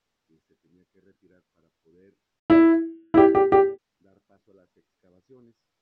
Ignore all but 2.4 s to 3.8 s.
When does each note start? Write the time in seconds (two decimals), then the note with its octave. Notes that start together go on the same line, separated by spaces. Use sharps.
2.50 E4
3.14 E4
3.18 G4
3.35 G4
3.52 G4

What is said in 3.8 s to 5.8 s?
dar paso a las excavaciones